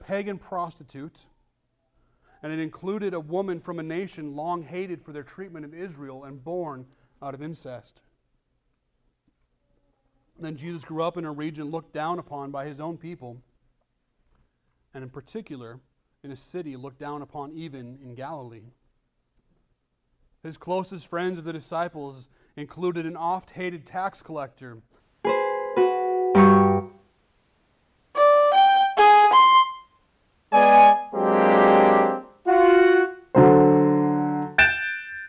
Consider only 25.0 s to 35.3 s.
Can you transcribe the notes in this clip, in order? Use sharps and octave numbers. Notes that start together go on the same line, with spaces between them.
G#4 B4 C5
F#4 B4
G2 G4 A#5 C#6
D5
G5
G#4
C6
G#3 B3 G#4 D5 G#5
F#3 G#3 A#3 C4 D4 G4
F4 F#4 F#5
D3 F#3 C5
F#6 G6 A6 D7 E7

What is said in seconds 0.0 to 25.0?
pagan prostitute, and it included a woman from a nation long hated for their treatment of Israel and born out of incest. Then Jesus grew up in a region looked down upon by his own people, and in particular, in a city looked down upon even in Galilee. His closest friends of the disciples included an oft hated tax collector